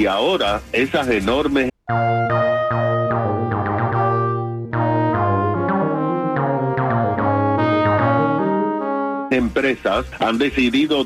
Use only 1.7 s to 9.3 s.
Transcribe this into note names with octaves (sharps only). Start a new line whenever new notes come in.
A#2 F5
A#2 D#5
A#2 D#5
A#2 G4
G#2
A#2
G#2
G#2
A#2
A#2 G4
A#2 D#4
G#2 F4
G2
G#2
F3 C#4
G3
D#3
C4
F3
D#3
C#3 A#3
C3
C3 A#3
A#2
G#2
G#2 C#4
A#2 D#4
G#2
G#2
A#2 C#4
D#3
G3 D#4
G#3
C#4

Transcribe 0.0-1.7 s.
ahora esas enormes